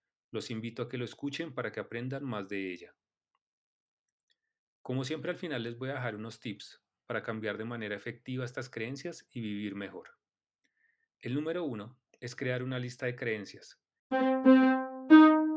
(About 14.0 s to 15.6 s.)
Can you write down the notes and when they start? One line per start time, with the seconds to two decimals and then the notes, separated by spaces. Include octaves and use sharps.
14.11 C4
14.45 C4
15.11 D#4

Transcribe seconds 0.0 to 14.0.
Los invito a que lo escuchen para que aprendan más de ella. Como siempre al final les voy a dejar unos tips para cambiar de manera efectiva estas creencias y vivir mejor. El número uno es crear una lista de creencias,